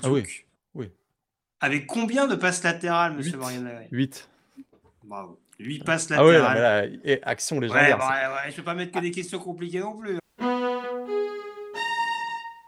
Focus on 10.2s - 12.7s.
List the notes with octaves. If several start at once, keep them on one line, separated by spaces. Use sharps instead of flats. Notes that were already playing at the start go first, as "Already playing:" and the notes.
B3
G#4
A#5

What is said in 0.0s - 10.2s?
Ah oui. oui. Avec combien de passes latérales, monsieur Morgan 8. Bravo. 8 passes latérales. Ah ouais, là, et action légendaire. Ouais, ouais, ouais, je ne peux pas mettre que des questions compliquées non plus.